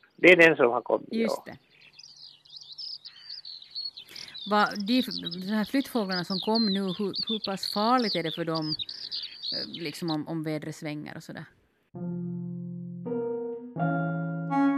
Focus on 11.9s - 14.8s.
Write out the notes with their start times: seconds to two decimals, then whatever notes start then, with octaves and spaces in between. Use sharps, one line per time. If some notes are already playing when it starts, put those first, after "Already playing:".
11.94 C3 F3
13.06 B3 A#4
13.76 E3 C#4 F5
14.51 C#4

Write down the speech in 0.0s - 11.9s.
Det är den som har kommit. Just ja. Va, de, de här flyttfåglarna som kom nu, hur, hur pass farligt är det för dem eh, liksom om, om vädret svänger och sådär?